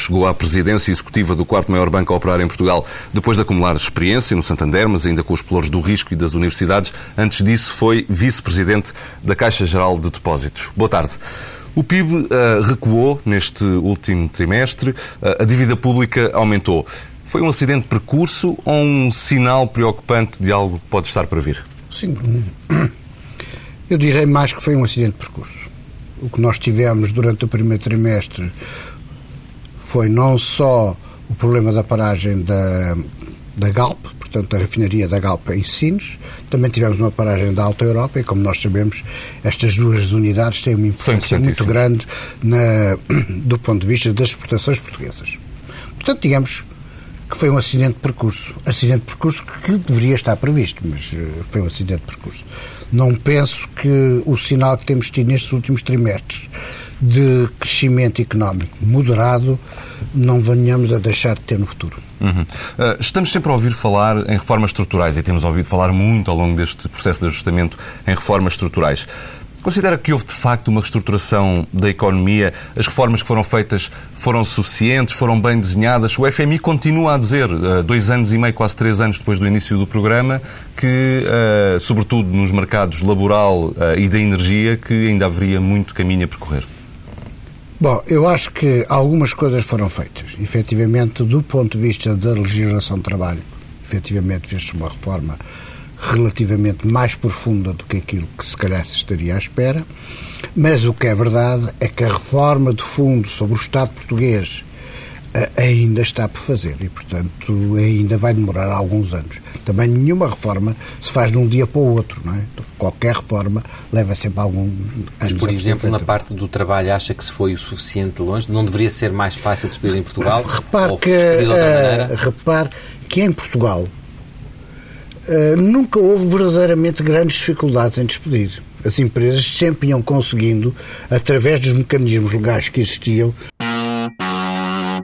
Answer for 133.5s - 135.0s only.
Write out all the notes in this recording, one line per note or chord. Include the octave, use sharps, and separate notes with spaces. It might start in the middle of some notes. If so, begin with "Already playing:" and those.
A#2
F#2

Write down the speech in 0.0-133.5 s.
Chegou à presidência executiva do quarto maior banco a operar em Portugal depois de acumular experiência no Santander, mas ainda com os pelouros do risco e das universidades. Antes disso, foi vice-presidente da Caixa Geral de Depósitos. Boa tarde. O PIB uh, recuou neste último trimestre, uh, a dívida pública aumentou. Foi um acidente de percurso ou um sinal preocupante de algo que pode estar para vir? Sim, eu direi mais que foi um acidente de percurso o que nós tivemos durante o primeiro trimestre foi não só o problema da paragem da, da Galp, portanto, da refinaria da Galp em Sines, também tivemos uma paragem da Alta Europa e, como nós sabemos, estas duas unidades têm uma importância muito grande na, do ponto de vista das exportações portuguesas. Portanto, digamos que foi um acidente de percurso. Acidente de percurso que deveria estar previsto, mas eh, foi um acidente de percurso. Não penso que o sinal que temos tido nestes últimos trimestres de crescimento económico moderado não venhamos a deixar de ter no futuro. Uhum. Uh, estamos sempre a ouvir falar em reformas estruturais e temos ouvido falar muito ao longo deste processo de ajustamento em reformas estruturais. Considera que houve de facto uma reestruturação da economia? As reformas que foram feitas foram suficientes? Foram bem desenhadas? O FMI continua a dizer, eh, dois anos e meio, quase três anos depois do início do programa, que, eh, sobretudo nos mercados laboral eh, e da energia, que ainda haveria muito caminho a percorrer. Bom, eu acho que algumas coisas foram feitas. Efetivamente, do ponto de vista da legislação de trabalho, efetivamente fez-se uma reforma relativamente mais profunda do que aquilo que se calhar se estaria à espera, mas o que é verdade é que a reforma de fundo sobre o Estado português eh, ainda está por fazer e, portanto, ainda vai demorar alguns anos. Também nenhuma reforma se faz de um dia para o outro, não é? Qualquer reforma leva sempre algum. Mas, por exemplo, na parte do trabalho, acha que se foi o suficiente longe? Não deveria ser mais fácil despedir em Portugal? Repare que, de maneira? Repare que em Portugal eh, nunca houve verdadeiramente grandes dificuldades em despedir. As empresas sempre iam conseguindo, através dos mecanismos legais que existiam,